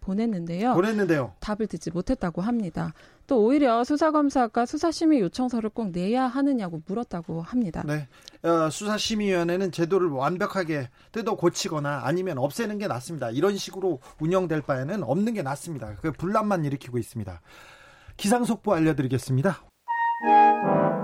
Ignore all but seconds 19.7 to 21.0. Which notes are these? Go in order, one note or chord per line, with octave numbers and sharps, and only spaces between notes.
A#5
A#3 D#4 G#4 G#5
A2 D#3 E3 G3 B3 C4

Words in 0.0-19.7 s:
보냈는데요. 보냈는데요. 답을 듣지 못했다고 합니다. 또 오히려 수사검사가 수사심의 요청서를 꼭 내야 하느냐고 물었다고 합니다. 네. 어, 수사심의위원회는 제도를 완벽하게 뜯어 고치거나 아니면 없애는 게 낫습니다. 이런 식으로 운영될 바에는 없는 게 낫습니다. 그 분란만 일으키고 있습니다. 기상 속보 알려드리겠습니다.